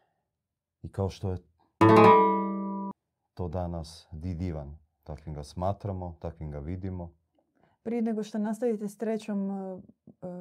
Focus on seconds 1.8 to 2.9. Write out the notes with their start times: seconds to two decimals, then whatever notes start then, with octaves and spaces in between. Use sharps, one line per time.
1.81 A2
1.89 A3
1.96 G#3
2.04 G3